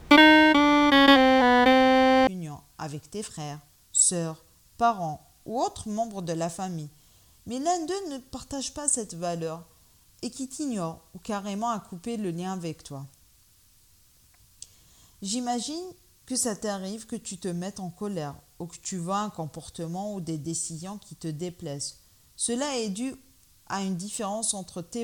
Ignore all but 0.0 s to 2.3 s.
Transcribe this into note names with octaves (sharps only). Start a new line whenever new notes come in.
D4
D#4
D4
C#4
C#4
C4
B3
C4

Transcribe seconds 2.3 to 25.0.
union avec tes frères, sœurs, parents ou autres membres de la famille, mais l'un d'eux ne partage pas cette valeur et qui t'ignore ou carrément a coupé le lien avec toi. J'imagine que ça t'arrive que tu te mettes en colère ou que tu vois un comportement ou des décisions qui te déplaisent. Cela est dû à une différence entre tes